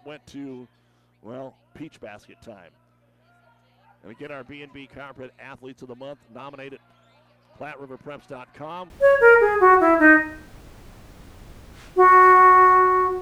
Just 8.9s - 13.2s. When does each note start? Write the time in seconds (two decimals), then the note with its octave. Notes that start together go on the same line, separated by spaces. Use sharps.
9.01 C#5
9.21 A#4
9.41 G#4
9.60 F#4
9.81 E4
9.99 D#4
11.97 F#4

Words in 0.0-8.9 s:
went to well, peach basket time. And again, our B&B Carpet Athletes of the Month nominated PlatteRiverPreps.com.